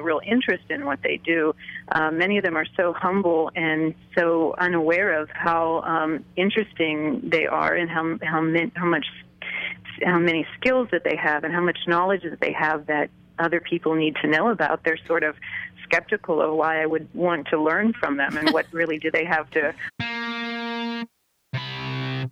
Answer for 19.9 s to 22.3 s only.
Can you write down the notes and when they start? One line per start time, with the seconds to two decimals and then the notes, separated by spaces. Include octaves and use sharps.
20.00 A#3
21.54 C3 B5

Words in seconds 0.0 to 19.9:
real interest in what they do. Uh, many of them are so humble and so unaware of how um, interesting they are and how how, min- how much how many skills that they have and how much knowledge that they have that other people need to know about. They're sort of skeptical of why I would want to learn from them and what really do they have to